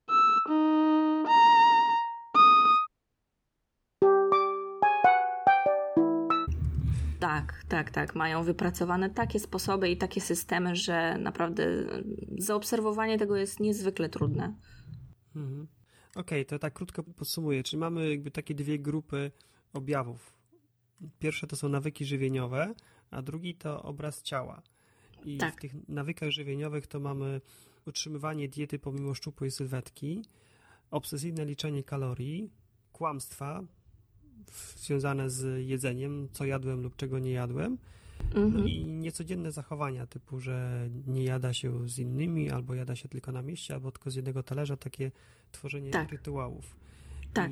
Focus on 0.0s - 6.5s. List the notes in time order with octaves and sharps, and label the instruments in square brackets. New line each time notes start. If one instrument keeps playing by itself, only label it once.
[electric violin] E6
D#4
A#5
D#6
[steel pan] G4
D6
G#5
F#5
G5
D5
E4
E6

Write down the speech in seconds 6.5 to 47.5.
Tak, tak, tak. Mają wypracowane takie sposoby i takie systemy, że naprawdę zaobserwowanie tego jest niezwykle trudne. Mhm. Okej, okay, to tak krótko podsumuję. Czyli mamy jakby takie dwie grupy objawów. Pierwsze to są nawyki żywieniowe, a drugi to obraz ciała. I tak. w tych nawykach żywieniowych to mamy utrzymywanie diety pomimo szczupłej sylwetki, obsesyjne liczenie kalorii, kłamstwa, związane z jedzeniem, co jadłem lub czego nie jadłem. Mhm. I niecodzienne zachowania, typu, że nie jada się z innymi, albo jada się tylko na mieście, albo tylko z jednego talerza, takie tworzenie tak. rytuałów. Tak.